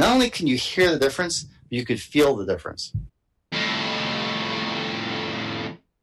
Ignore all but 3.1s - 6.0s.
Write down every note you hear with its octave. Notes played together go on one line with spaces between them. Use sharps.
F2 A2